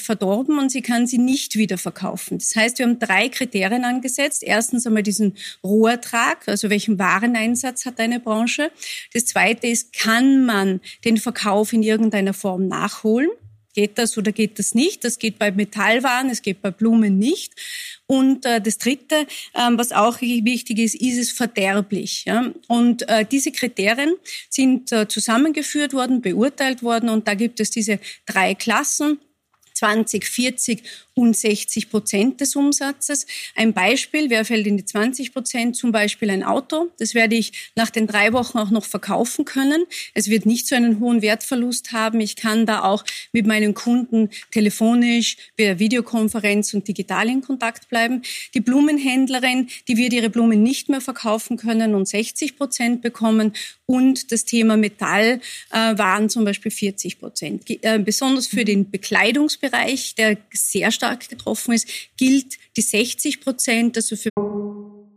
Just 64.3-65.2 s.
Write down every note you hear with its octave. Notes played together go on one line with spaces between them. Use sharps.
G#3